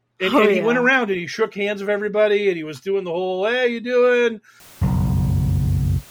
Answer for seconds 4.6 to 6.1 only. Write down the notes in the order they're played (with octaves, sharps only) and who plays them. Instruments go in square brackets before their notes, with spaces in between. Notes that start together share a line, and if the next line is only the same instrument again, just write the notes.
[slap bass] F#1 B1 F2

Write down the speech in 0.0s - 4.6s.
and, Oh, and he yeah. went around and he shook hands with everybody and he was doing the whole hey you doing?